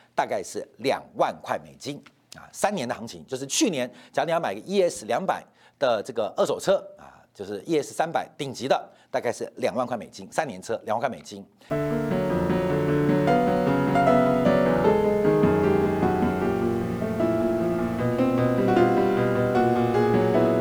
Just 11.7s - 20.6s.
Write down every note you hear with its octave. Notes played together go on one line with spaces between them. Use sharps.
D3 E5
A#3
F#3
F2
F#3
D3
D3
F#3
B3 F5
F#3
C#3
F#3
F5
B3 E5
B3
F#3 D5
E2
G#3 A4
G#3
D#3 G#4
F#2
G#3 G4
G#3
F#2 F#4
F#2
A#2 G4
A#2
F3
A3
A#2 E4
A#2
F3
A#2
B2
C4
B2
G3
F#4
B2 F4
G3
B2
B2
A#2 F#4
A#2
A#2 G#4
F#3
B3 E4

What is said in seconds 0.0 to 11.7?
大概是两万块美金 啊，三年的行情就是去年，假如你要买个 ES 两百 的这个二手车啊，就是 ES 三百顶级的，大概是两万块美金，三年车两万块美金。